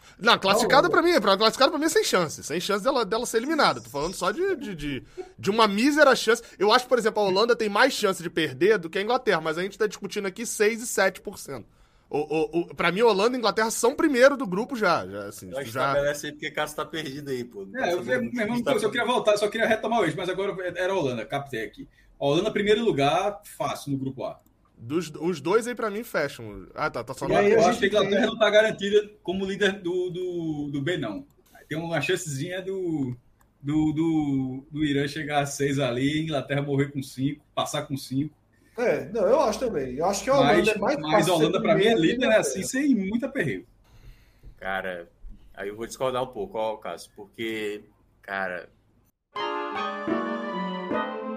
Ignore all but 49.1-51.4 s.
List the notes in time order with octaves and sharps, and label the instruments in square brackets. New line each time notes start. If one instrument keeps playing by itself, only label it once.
[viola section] D4 [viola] F4 G#4 [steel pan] A#5 C6
[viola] G#3 D5 [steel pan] G5 C#6 D#6
[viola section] A#3 [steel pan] E4 F#4
[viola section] F#3 B5
[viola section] A3 C4 C5 [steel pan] D4 B4 D#5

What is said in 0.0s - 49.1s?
Não, classificada para mim, pra, classificada pra mim é sem chance. Sem chance dela, dela ser eliminada. Tô falando só de, de, de, de, uma mísera chance. Eu acho, por exemplo, a Holanda tem mais chance de perder do que a Inglaterra, mas a gente tá discutindo aqui 6 e 7%. O, o, o, pra mim, Holanda e Inglaterra são primeiro do grupo já. já, assim, eu já... estabelece aí porque Cássio tá perdido aí, pô. É, eu, eu, eu, tá eu, só queria voltar, só queria retomar hoje, mas agora era a Holanda, captei aqui. A Holanda, primeiro lugar, fácil no grupo A. Dos, os dois aí pra mim fecham. Ah, tá, tá só no Eu acho que a Inglaterra não tá garantida como líder do, do, do B, não. Tem uma chancezinha do, do, do, do Irã chegar a seis ali, Inglaterra morrer com cinco, passar com cinco. É, não, eu acho também. Eu acho que a Holanda mas, é mais Mas a Holanda, para mim, é líder, né? Assim, sem muita perreio. Cara, aí eu vou discordar um pouco, ó, Cássio, porque, cara,